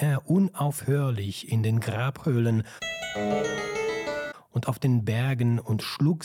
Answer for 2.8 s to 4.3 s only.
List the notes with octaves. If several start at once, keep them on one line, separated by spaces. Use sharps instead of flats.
E5
F#5
G#2
D3
A#4
G#4
A4
E4
D4